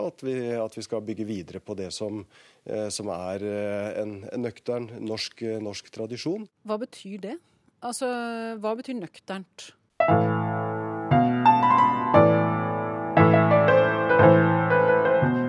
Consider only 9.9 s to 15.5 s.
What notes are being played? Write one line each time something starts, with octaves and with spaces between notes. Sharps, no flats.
E5
A2 E3 F5
B2 F5
A5
B5
C6
B5
A2 E3 D5
A2 E3 E5
E5
D5
C5
B4
A2 E3 C5
B4
B4
C5
B2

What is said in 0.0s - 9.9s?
av at vi, at vi skal bygge videre på det som, eh, som er eh, en, en nøktern norsk, norsk tradisjon. Hva betyr det? Altså, hva betyr nøkternt?